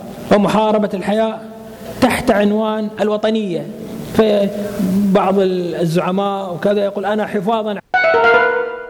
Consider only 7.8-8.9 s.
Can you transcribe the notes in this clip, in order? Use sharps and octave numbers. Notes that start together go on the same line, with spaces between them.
F#5
E5
A#4
F5
B4